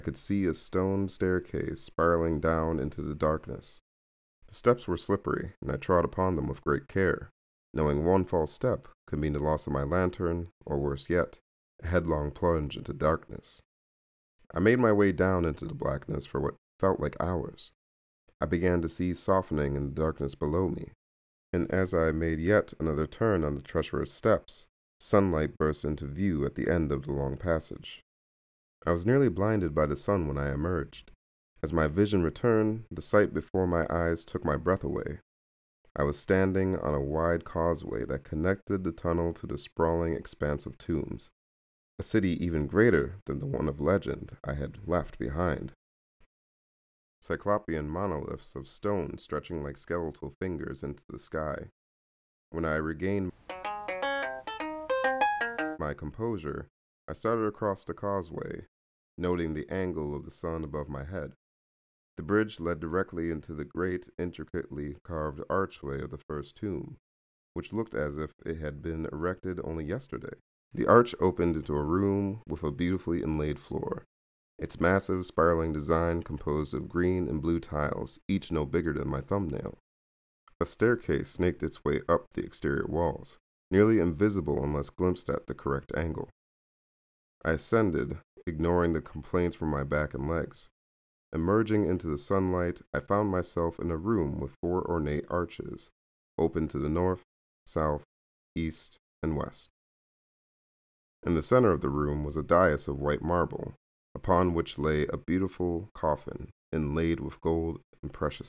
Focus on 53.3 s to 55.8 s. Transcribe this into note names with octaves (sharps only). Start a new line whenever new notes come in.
F#3
G#3
F#3
C#4
C3
A4
D#4
C5
C4
G#5
A#3
D#3